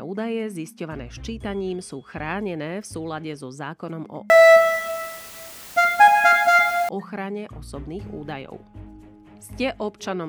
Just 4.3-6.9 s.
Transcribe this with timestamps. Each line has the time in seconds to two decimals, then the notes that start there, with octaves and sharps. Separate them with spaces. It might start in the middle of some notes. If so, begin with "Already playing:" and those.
Already playing: E5
5.77 F5
6.00 G#5
6.24 F5
6.47 F5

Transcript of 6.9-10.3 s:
ochrane osobných údajov. Ste občanom